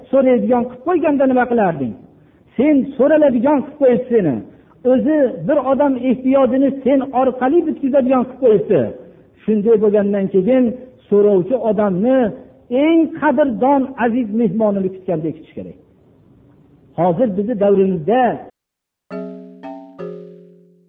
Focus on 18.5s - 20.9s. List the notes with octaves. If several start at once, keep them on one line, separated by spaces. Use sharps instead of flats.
F#3 C4 G#4 E5
C#4 E5 G5
F3 F#4 G#4 C5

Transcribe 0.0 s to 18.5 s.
so'raydigan qilib qo'yganda nima qilarding? Sen so'raladigan qilib qo'yibdi seni. O'zi bir odam ehtiyojini sen orqali bitkazadigan qilib qo'yibdi. Shunday bo'lgandan keyin so'rovchi odamni eng qadrdon aziz mehmonini kutgandek kutish kerak. Hozir bizni davrimizda